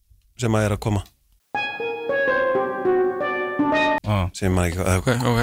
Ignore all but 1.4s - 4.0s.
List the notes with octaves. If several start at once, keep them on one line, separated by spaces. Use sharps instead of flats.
G#5
A#4
C#5
C5
G4
F#4
D5
D4
D#5